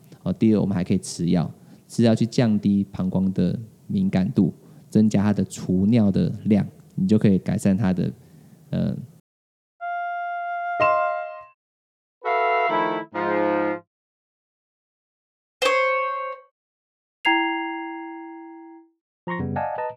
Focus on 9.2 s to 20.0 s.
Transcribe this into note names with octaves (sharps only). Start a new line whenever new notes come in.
F5
D#5 C6 E7
F#4 A4 B4 E5 F5
D#3 F3 A3 E4
G#2 F3
C5 C#5
E4 G5 A#5 G#6 C7 F7
F3 A#5 C6 C#6 A#6
F#2 C#3 G3 B3
D5 D#5 F5 F#5 G#5 A5
B4 D#5 A5 A#5